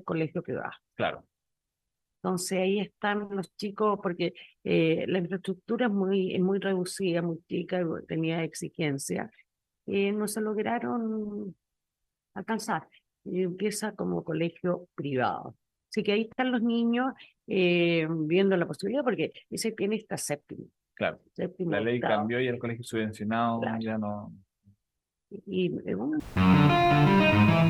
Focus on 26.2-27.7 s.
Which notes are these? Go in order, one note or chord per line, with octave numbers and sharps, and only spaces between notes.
F#2
D3
F4
D3
G3
D#4
G#2
E3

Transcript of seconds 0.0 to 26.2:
colegio privado. Claro. Entonces ahí están los chicos, porque eh, la infraestructura es muy, es muy reducida, muy chica, tenía exigencias, eh, no se lograron alcanzar. Y empieza como colegio privado. Así que ahí están los niños eh, viendo la posibilidad, porque ese tiene esta séptimo, Claro, séptimo la ley octavo. cambió y el colegio subvencionado Claro. ya no. Y es un